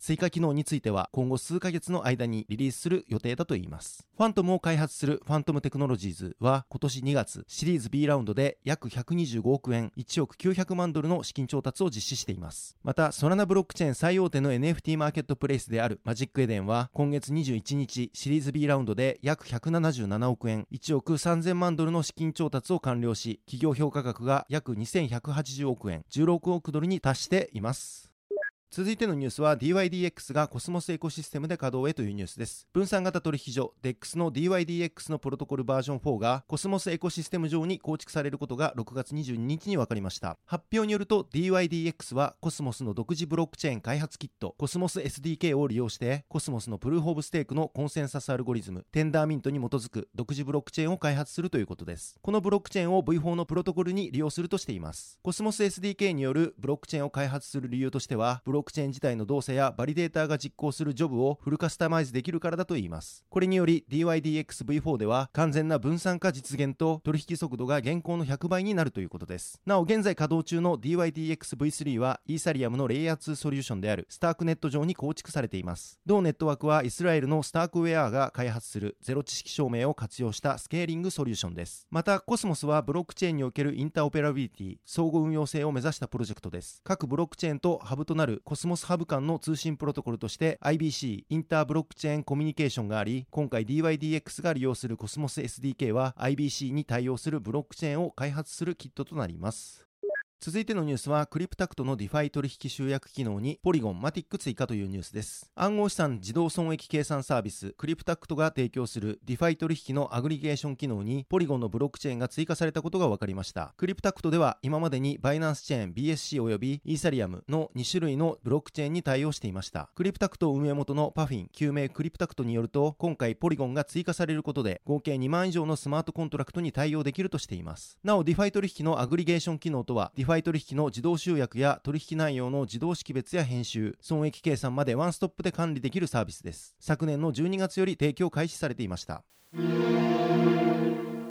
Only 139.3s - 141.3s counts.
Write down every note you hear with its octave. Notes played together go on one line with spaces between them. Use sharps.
E3 A#3 F4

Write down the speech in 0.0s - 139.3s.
追加機能については今後数ヶ月の間にリリースする予定だといいます。ファントムを開発するファントムテクノロジーズは今年2月シリーズ B ラウンドで約125億円1億900万ドルの資金調達を実施しています。また、ソラナブロックチェーン最大手の NFT マーケットプレイスであるマジックエデンは今月21日シリーズ B ラウンドで約177億円1億3000万ドルの資金調達を完了し、企業評価格が約2180億円、16億ドルに達しています。続いてのニュースは DYDX がコスモスエコシステムで稼働へというニュースです。分散型取引所 DEX の DYDX のプロトコルバージョン4がコスモスエコシステム上に構築されることが6月22日に分かりました。発表によると DYDX はコスモスの独自ブロックチェーン開発キットコスモス SDK を利用してコスモスのプルーフオブステークのコンセンサスアルゴリズムテンダーミントに基づく独自ブロックチェーンを開発するということです。このブロックチェーンを V4 のプロトコルに利用するとしています。コスモス SDK によるブロックチェーンを開発する理由としてはブロックチェーン自体の動作やバリデーターが実行するジョブをフルカスタマイズできるからだと言います。これにより DYDXV4 では完全な分散化実現と取引速度が現行の100倍になるということです。なお現在稼働中の DYDXV3 はイーサリアムのレイヤー2ソリューションであるスタークネット上に構築されています。同ネットワークはイスラエルのスタークウェアが開発するゼロ知識証明を活用したスケーリングソリューションです。またコスモスはブロックチェーンにおけるインターオペラビリティ、相互運用性を目指したプロジェクトです。各ブロックチェーンとハブとなるコスモスハブ間の通信プロトコルとして IBC、インターブロックチェーンコミュニケーションがあり、今回 DYDX が利用するコスモス SDK は IBC に対応するブロックチェーンを開発するキットとなります。続いてのニュースは、クリプタクトの DeFi 取引集約機能にポリゴン、マティック追加というニュースです。暗号資産自動損益計算サービス、クリプタクトが提供する DeFi 取引のアグリゲーション機能にポリゴンのブロックチェーンが追加されたことが分かりました。クリプタクトでは今までにバイナンスチェーン BSC 及びイーサリアムの2種類のブロックチェーンに対応していました。クリプタクト運営元のパフィン、旧名クリプタクトによると、今回ポリゴンが追加されることで合計2万以上のスマートコントラクトに対応できるとしています。なお DeFi 取引のアグリゲーション機能とは DeFi 取引の自動集約や取引内容の自動識別や編集、損益計算までワンストップで管理できるサービスです。昨年の12月より提供開始されていました。